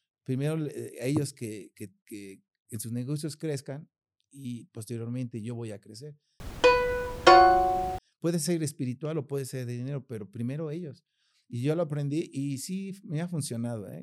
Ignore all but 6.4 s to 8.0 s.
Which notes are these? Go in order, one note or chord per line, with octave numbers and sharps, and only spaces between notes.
B4
F#3 F4 C#5 F#5